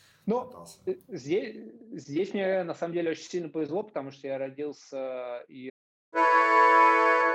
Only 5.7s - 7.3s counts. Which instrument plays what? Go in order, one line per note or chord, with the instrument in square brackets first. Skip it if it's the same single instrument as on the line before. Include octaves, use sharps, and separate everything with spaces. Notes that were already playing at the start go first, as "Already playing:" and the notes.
[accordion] E4 A4 B4 C#5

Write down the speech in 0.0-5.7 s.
ну, пытался? Э, здесь, здесь мне на самом деле очень сильно повезло, потому что я родился и